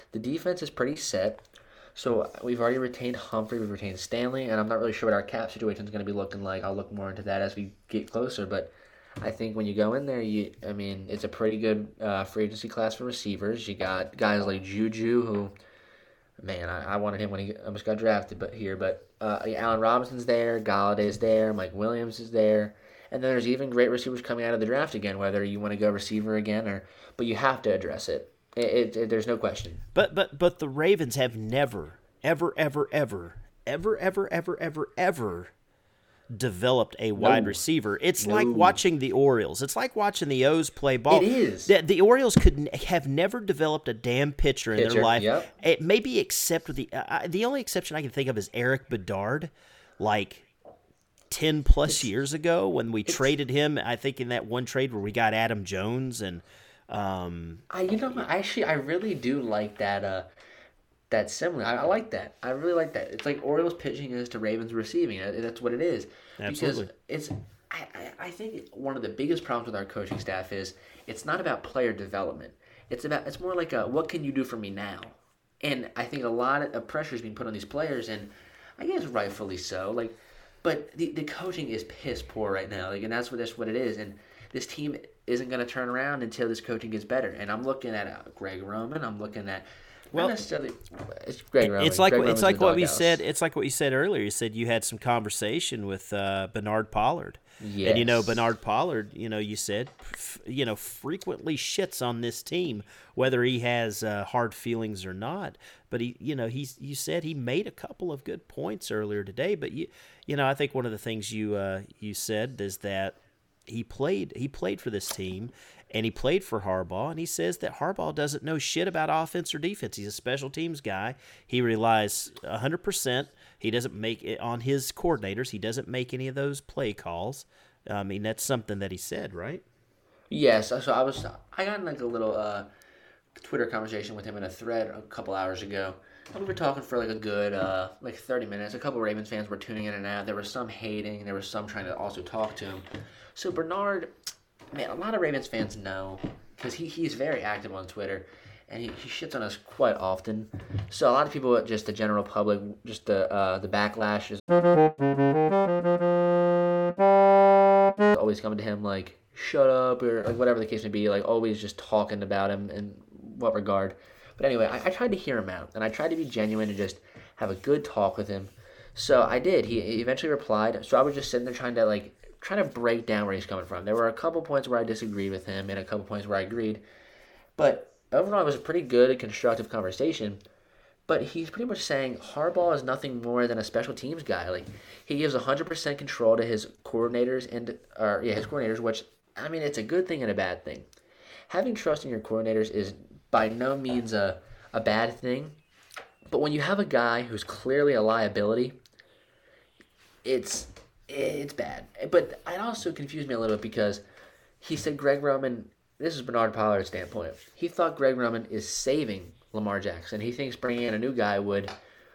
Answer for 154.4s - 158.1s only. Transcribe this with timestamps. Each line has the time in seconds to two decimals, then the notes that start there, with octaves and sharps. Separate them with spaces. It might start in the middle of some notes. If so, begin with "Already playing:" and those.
154.50 F3
154.62 F3
154.75 D#3
155.00 C#3
155.16 C#3
155.33 D#3
155.50 G3
155.66 F3
155.83 F3
155.99 F3
156.99 G3
157.99 G#3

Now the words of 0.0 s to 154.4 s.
the defense is pretty set. So we've already retained Humphrey, we've retained Stanley, and I'm not really sure what our cap situation is going to be looking like. I'll look more into that as we get closer. But I think when you go in there, you I mean it's a pretty good uh, free agency class for receivers. You got guys like Juju who man, I, I wanted him when he almost got drafted, but here, but uh, Allen Robinson's there, Golladay's there, Mike Williams is there, and then there's even great receivers coming out of the draft again. Whether you want to go receiver again or, but you have to address it. It, it, it- there's no question. But but but the Ravens have never, ever, ever, ever, ever, ever, ever, ever, ever developed a wide receiver. It's like watching the Orioles. It's like watching the O's play ball. It is. The, the Orioles could n- have never developed a damn pitcher in Pitcher, their life. yep. It maybe except with the uh, the only exception I can think of is Erik Bedard, like. 10 plus years ago when we traded him i think in that one trade where we got adam jones and um, I you know actually I really do like that uh that similar. I, I like that. I really like that. It's like Orioles pitching is to Ravens receiving. That's what it is. Absolutely. Because it's I, I, I think one of the biggest problems with our coaching staff is it's not about player development. It's about it's more like a what can you do for me now? And I think a lot of pressure is being put on these players and I guess rightfully so. Like but the, the coaching is piss poor right now. Like and that's what that's what it is. And this team isn't going to turn around until this coaching gets better. And I'm looking at uh, Greg Roman. I'm looking at Well, not necessarily it's Greg Roman. It's like Greg it's Roman's like what we doghouse. said. It's like what you said earlier. You said you had some conversation with uh, Bernard Pollard, and you know Bernard Pollard. You know you said, f- you know, frequently shits on this team, whether he has uh, hard feelings or not. But he, you know, he's you said he made a couple of good points earlier today. But you, you know, I think one of the things you uh, you said is that he played he played for this team and he played for Harbaugh and he says that Harbaugh doesn't know shit about offense or defense. He's a special teams guy. He relies 100%. He doesn't make it on his coordinators. He doesn't make any of those play calls. I mean, that's something that he said, right? Yes, so I was I got in like a little uh, Twitter conversation with him in a thread a couple hours ago. We were talking for like a good uh, like thirty minutes. A couple Ravens fans were tuning in and out. There was some hating. There was some trying to also talk to him. So Bernard, man, a lot of Ravens fans know because he, he's very active on Twitter. And he, he shits on us quite often, so a lot of people, just the general public, just the uh, the backlash is